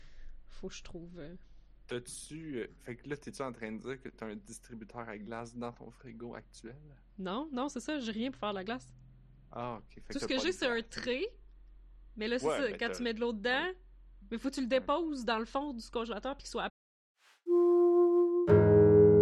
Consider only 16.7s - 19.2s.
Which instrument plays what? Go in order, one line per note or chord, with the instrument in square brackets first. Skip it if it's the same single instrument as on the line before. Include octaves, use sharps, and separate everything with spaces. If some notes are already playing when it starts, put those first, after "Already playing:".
[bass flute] F4
[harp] E2 G#2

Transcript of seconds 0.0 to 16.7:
faut que je trouve. euh, T'as-tu. euh, Fait que là, t'es-tu en train de dire que t'as un distributeur à glace dans ton frigo actuel? Non, non, c'est ça, j'ai rien pour faire de la glace. Ah, ok. Fait Tout ce que j'ai, c'est un trait. Mais là, c'est Ouais, ça, mais quand t'as- tu mets de l'eau dedans, mais faut que tu le déposes dans le fond du congélateur puis qu'il soit à